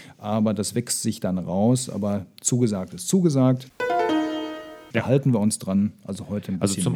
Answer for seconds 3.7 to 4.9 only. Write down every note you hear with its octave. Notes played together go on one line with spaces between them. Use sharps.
B4
F4
A4
D#4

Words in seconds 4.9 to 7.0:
Da halten wir uns dran. Also heute ein also bisschen.